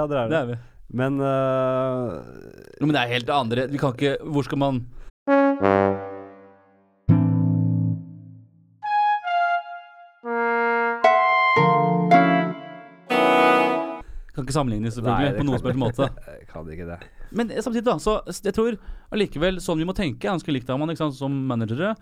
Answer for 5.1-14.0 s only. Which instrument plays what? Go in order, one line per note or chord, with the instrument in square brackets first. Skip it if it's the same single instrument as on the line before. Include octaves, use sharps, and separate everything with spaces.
[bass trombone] C#4
G2
[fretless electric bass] A2 E3 C4 D4
[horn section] G#5
F5
[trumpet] A#3
[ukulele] E5 F#5 [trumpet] C6
[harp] D3 F3 A3 [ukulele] A#4
[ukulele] C#4 F5 [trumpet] E4 [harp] F#4 E5
[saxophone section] D#3 F#3 B3 [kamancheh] C#4 E4